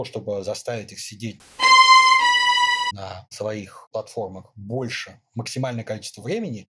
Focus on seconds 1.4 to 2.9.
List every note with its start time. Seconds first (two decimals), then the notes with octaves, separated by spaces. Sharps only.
1.63 C6
2.22 B5